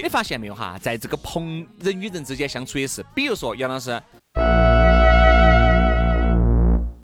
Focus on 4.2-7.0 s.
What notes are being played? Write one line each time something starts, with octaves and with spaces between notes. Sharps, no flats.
A#1 E5 F#5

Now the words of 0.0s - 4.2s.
你发现没有哈，在这个朋人与人之间相处也是，比如说杨老师